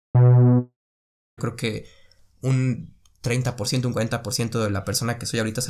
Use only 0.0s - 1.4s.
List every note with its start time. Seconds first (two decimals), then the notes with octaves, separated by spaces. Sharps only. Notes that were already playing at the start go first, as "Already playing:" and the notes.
0.15 B2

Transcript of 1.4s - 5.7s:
creo que un 30%, un 40% de la persona que soy ahorita se